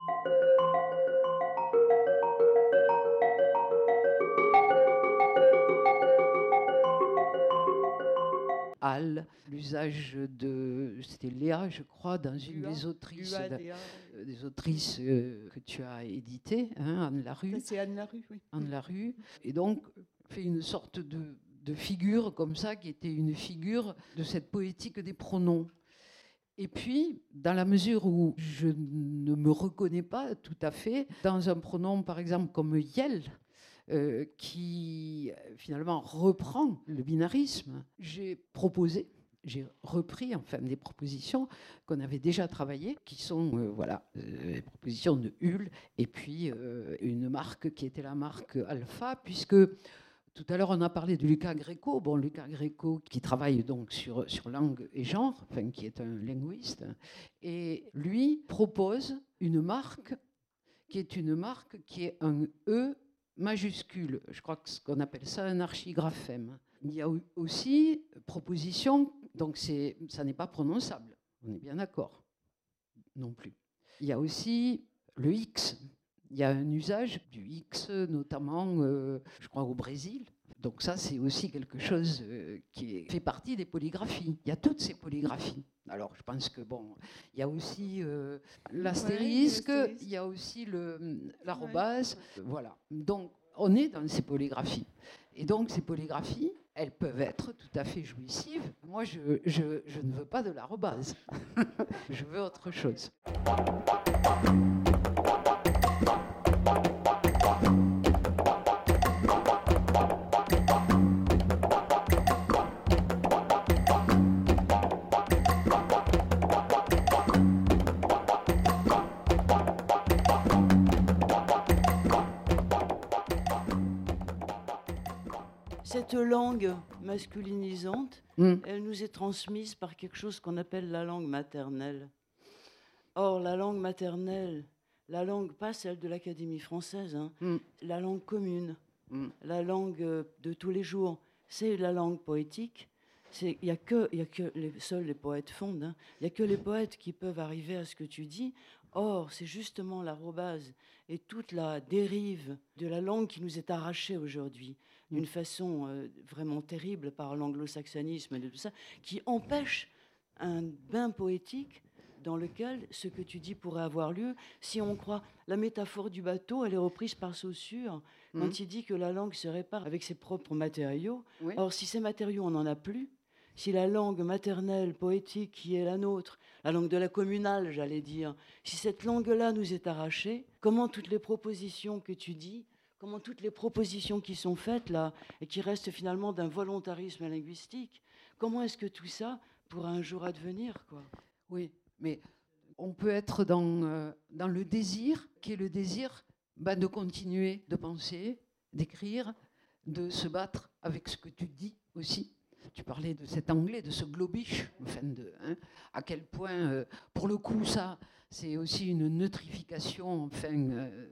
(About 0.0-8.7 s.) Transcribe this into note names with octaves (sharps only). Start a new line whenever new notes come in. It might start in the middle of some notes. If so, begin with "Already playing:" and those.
Already playing: C6
F5
C5
C5
C6
F5
C5
C5
C6
F5
A#5
A#4
F5
C#5
A#5
A#4
F5
C#5
A#5
A#4
F5
C#5
A#5
A#4
F5
C#5
G#4
G#4
G5
C5
G#4
G#4
G5
C5
G#4
G#4
G5
C5
G#4
G#4
G5
C5
C6
G4
F5
C5
C6
G4
F5
C5
C6
G4
F5